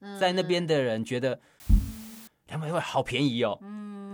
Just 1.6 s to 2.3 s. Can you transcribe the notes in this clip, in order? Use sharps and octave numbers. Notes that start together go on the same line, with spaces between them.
A3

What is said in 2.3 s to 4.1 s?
两百块好便宜哦，嗯。